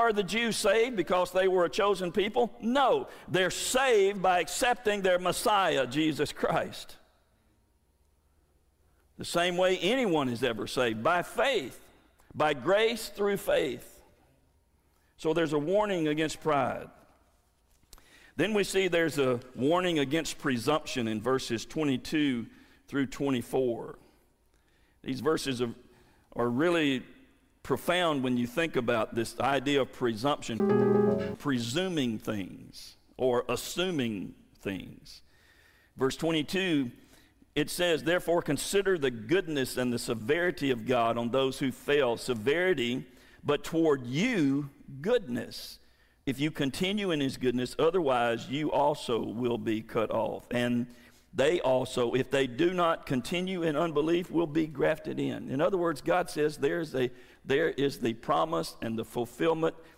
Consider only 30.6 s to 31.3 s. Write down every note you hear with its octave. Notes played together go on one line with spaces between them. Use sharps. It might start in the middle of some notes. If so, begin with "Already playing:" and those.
Already playing: G#3 G4
B2 G#4
G4
G#3
G#4
F#2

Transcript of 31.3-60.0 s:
presuming things or assuming things. Verse 22 it says, Therefore, consider the goodness and the severity of God on those who fail. Severity, but toward you, goodness. If you continue in his goodness, otherwise you also will be cut off. And they also, if they do not continue in unbelief, will be grafted in. In other words, God says there's a, there is the promise and the fulfillment